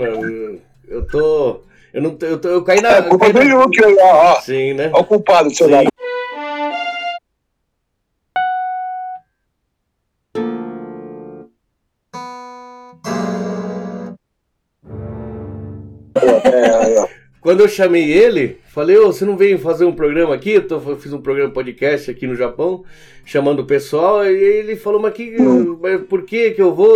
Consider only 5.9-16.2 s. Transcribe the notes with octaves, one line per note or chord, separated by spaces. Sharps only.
B4
D4
F5
F#5
D2 F3 A#3 A4
B3
B1 G2 A#2 G#3 E5 C6
D2 G2 A#2 A3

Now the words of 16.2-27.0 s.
É. Quando eu chamei ele, falei, ô, você não veio fazer um programa aqui? Eu, tô- eu fiz um programa podcast aqui no Japão, chamando o pessoal, e ele falou, mas, que, mas por que que eu vou?